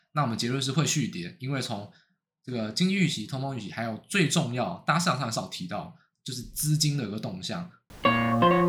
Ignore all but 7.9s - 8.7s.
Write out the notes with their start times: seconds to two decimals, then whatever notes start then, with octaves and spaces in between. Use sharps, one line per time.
8.05 A#2 C#5
8.42 F3 C5
8.51 C#5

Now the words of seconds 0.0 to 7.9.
那我们结论是会续跌，因为从这个经济预期、通膨预期，还有最重要，大家市场上很少提到，就是资金的一个动向，